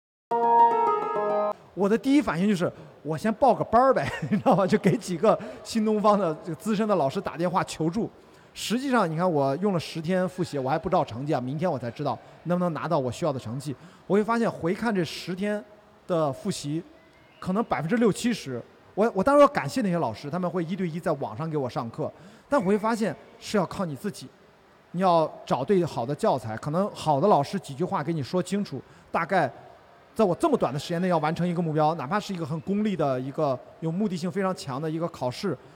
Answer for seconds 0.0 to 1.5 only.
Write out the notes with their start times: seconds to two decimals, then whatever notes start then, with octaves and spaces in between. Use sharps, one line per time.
0.31 A#3
0.43 G#5
0.59 A#5
0.71 A4
0.87 G#4
1.02 E6
1.15 G#3
1.30 G5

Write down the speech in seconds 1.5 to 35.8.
我的第一反应就是我先报个班儿呗， 你知道吗？就给几个新东方的这个资深的老师打电话求助。实际上，你看我用了十天复习，我还不知道成绩啊，明天我才知道能不能拿到我需要的成绩。我会发现回看这十天的复习，可能百分之六七十，我我当然要感谢那些老师，他们会一对一在网上给我上课，但我会发现是要靠你自己。你要找对好的教材，可能好的老师几句话给你说清楚，大概在我这么短的时间内要完成一个目标，哪怕是一个很功利的一个有目的性非常强的一个考试，